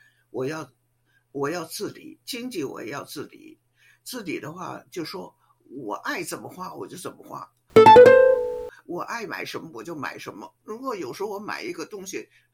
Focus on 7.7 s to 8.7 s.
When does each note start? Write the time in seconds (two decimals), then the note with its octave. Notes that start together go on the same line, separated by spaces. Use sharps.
7.76 A4
7.86 A5
7.96 B4
8.06 C5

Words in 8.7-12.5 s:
我爱买什么我就买什么。如果有时候我买一个东西